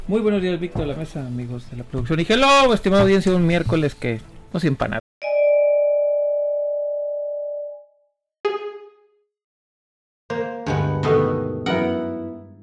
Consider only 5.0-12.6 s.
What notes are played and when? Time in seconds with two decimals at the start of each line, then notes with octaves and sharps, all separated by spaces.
5.22 D5 D#5 G#5
8.45 G#4
10.30 A#3 C5
10.66 D2 G2 G#3 B3
11.03 B2 D#3 A3 B3 B4 D#5
11.66 F#2 B3 E4 A#4 F#5